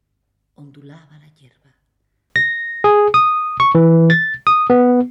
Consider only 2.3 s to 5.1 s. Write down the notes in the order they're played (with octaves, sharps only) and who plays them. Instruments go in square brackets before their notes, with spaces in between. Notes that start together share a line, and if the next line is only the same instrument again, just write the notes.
[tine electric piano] A#6
G#4
D#6
C#6
E3
A6
D#6
B3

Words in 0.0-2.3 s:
ondulaba la hierba.